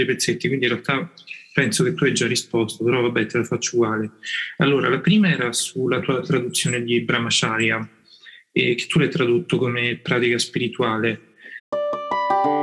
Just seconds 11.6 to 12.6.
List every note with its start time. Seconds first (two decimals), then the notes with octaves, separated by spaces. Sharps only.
11.72 D5
11.93 D5
12.11 B5
12.30 G4
12.44 D3